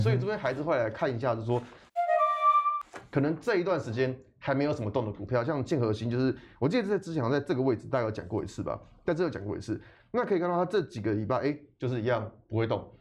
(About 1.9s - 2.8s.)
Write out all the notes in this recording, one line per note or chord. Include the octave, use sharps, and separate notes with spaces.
F5
D#5
D6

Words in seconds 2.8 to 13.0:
可能这一段时间还没有什么动的股票，像竞合新，就是我记得在之前好像在这个位置大概有讲过一次吧，在这有讲过一次。那可以看到它这几个礼拜，哎，就是一样不会动。